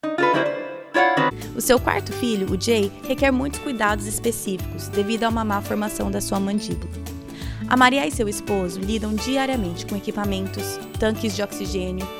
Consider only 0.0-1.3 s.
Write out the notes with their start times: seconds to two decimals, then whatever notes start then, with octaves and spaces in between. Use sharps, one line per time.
0.03 D#4
0.18 F4 A4 B4
0.33 F#3 G3 A#3 E4 F#4 C5
0.46 C5
0.94 E4 F4 C#5 F5 F#5
1.17 D#3 C4 F#4 B4 C#5